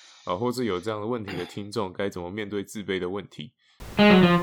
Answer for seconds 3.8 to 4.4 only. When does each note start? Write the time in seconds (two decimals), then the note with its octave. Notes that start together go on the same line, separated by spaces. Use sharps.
3.99 G#3
4.10 F#3
4.23 F3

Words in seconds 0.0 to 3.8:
啊，或是有这样的问题的听众，该怎么面对自卑的问题？